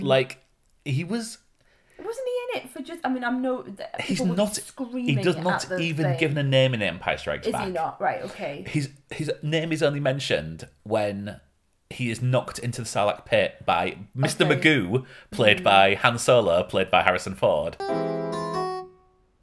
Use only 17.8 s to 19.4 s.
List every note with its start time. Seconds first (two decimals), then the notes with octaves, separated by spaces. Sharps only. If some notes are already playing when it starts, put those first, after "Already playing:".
Already playing: G4
17.89 E3 G#3 C4 E4
18.32 F4
18.54 F#4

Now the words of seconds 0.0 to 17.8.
Like he was Wasn't he in it for just? I mean, I'm no. He's not. Screaming He does not even thing. given a name in Empire Strikes Is Back. Is he not? Right. Okay. His his name is only mentioned when he is knocked into the Sarlacc pit by Mr. Okay. Magoo, played by Han Solo, played by Harrison Ford.